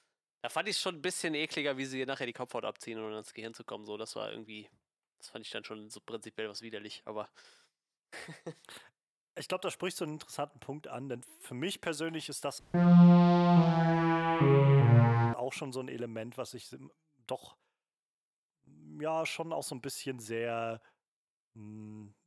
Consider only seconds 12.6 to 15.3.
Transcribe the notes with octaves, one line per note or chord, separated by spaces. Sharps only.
F3
E3
C#3
A#2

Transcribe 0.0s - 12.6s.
Da fand ich es schon ein bisschen ekliger, wie sie nachher die Kopfhaut abziehen und ans Gehirn zu kommen. So, das war irgendwie, das fand ich dann schon so prinzipiell was widerlich. Aber Ich glaube, da sprichst du einen interessanten Punkt an, denn für mich persönlich ist das